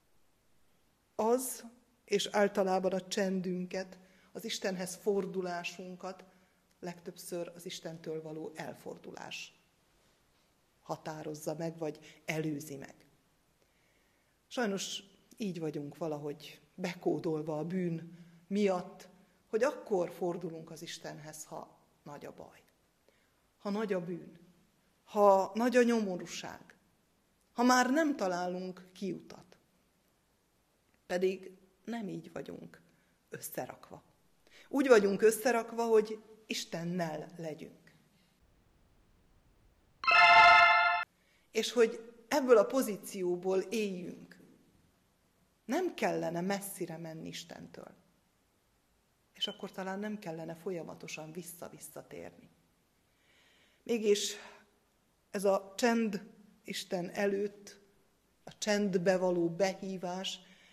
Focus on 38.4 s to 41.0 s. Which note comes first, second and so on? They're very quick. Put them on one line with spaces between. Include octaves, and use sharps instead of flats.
C6 E6 F5 A5